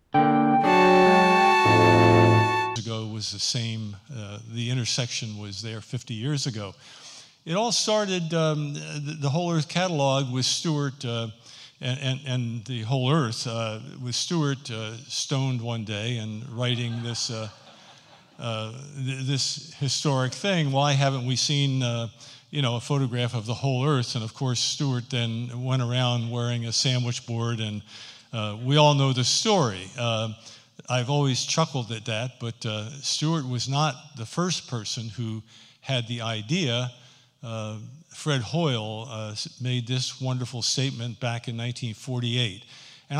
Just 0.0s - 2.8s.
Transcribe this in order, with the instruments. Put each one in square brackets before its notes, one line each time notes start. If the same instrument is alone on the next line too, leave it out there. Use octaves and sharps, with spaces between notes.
[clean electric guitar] D3 A#3 [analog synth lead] G5
[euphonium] F#3 [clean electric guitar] D4 G#4 [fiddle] F#4 A5
[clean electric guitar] G#3
[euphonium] F2 [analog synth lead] A2 [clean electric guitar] D#4